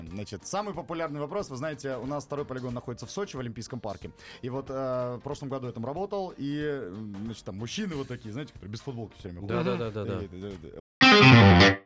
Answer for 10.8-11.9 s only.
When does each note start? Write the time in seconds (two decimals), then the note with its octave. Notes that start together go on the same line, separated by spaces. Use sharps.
11.02 C4
11.12 G#3
11.22 C3
11.32 A#2
11.41 G2
11.50 F2
11.60 G2